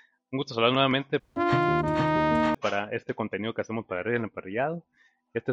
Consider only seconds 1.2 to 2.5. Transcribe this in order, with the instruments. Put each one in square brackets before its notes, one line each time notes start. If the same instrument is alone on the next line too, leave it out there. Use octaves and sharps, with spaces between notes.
[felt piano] D4 [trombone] F4
[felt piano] D#3
D#2
[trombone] D#4 [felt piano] F4
[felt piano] D#3
D#2
A#3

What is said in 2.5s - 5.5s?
para este contenido que hacemos para Reyes el Emparrillado. Este